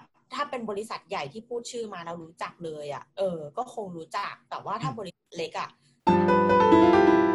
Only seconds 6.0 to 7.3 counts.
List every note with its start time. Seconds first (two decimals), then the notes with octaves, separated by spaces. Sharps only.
6.07 G2 F3 A5
6.28 B4
6.49 B4
6.60 A4
6.72 E4
6.82 F4
6.93 G4
7.07 E4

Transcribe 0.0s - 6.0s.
ถ้าเป็นบริษัทใหญ่ที่พูดชื่อมาเรารู้จักเลยอะเออ ก็คงรู้จัก แต่ว่าถ้าบริษัทเล็กอะ